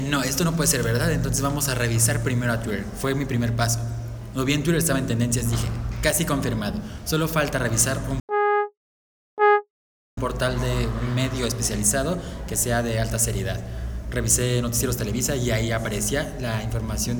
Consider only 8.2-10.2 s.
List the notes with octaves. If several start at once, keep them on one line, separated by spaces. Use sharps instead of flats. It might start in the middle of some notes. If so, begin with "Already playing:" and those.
G#4
G#4